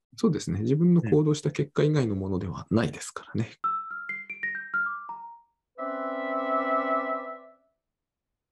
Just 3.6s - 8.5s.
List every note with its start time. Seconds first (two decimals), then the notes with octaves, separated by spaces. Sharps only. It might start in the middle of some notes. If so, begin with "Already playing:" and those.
3.64 E6
3.91 F6
4.09 C7
4.30 D7
4.43 A#6
4.55 G6
4.74 F6
4.86 D6
5.09 A#5
5.78 C4 C#4 B4 D5 E5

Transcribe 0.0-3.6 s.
そうですね。自分の行動した結果以外のものではないですからね。